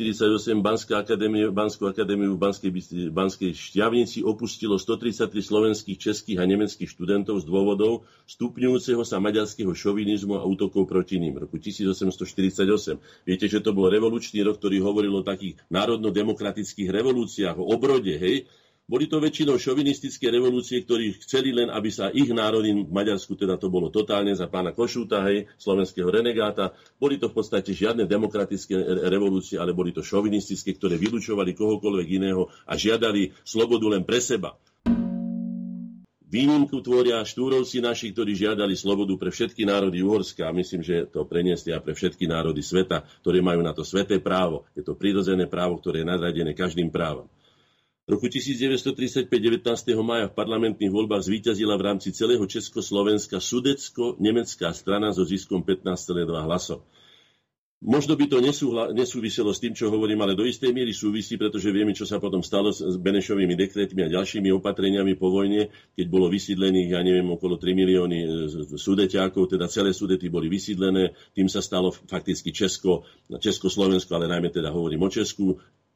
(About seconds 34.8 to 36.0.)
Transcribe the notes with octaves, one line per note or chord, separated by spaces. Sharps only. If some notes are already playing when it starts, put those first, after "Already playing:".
F#3 A#3